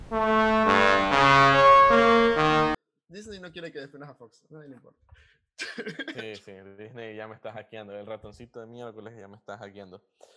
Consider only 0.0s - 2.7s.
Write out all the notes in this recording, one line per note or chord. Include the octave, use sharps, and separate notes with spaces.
A3
G2
C#3
C#5
A#3
D#3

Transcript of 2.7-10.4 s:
Disney no quiere que defiendas a Fox. No le importa. Sí, sí, Disney ya me está hackeando. El ratoncito de miércoles ya me está hackeando.